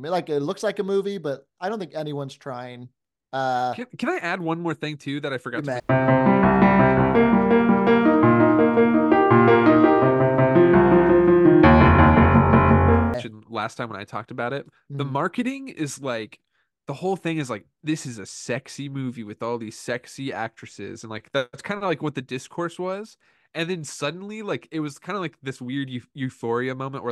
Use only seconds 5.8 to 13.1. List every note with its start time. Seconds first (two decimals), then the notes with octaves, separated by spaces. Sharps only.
5.89 C3
6.08 C3
6.26 G3
6.43 C2
6.62 G3
6.79 C3
6.97 C2
7.15 A#3
7.33 G3
7.50 A#3
7.69 G3
7.87 A#3
8.05 D#4
8.23 A#2
8.40 D#4
8.59 A#3
8.77 A#3
8.94 D#4
9.12 G4
9.30 A#2
9.48 A#3
9.66 D#4
9.84 G4
10.02 C3
10.20 C3
10.38 C3
10.55 F3
10.73 C2
10.91 F3
11.09 F3
11.28 F3
11.45 D#3
11.63 D#2
11.81 F1
11.98 D#2
12.17 F1
12.35 F1
12.53 F1
12.70 F1
12.88 A#3